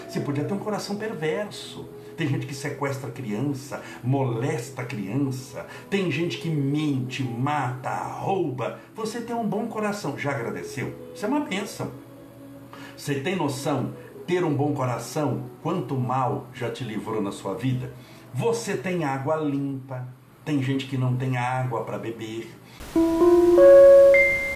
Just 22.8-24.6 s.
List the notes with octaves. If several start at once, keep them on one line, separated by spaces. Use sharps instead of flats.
E4
F4
C#5
C7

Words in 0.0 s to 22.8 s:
Você podia ter um coração perverso. Tem gente que sequestra criança, molesta criança. Tem gente que mente, mata, rouba. Você tem um bom coração. Já agradeceu? Isso é uma bênção. Você tem noção? Ter um bom coração, quanto mal já te livrou na sua vida? Você tem água limpa, tem gente que não tem água para beber.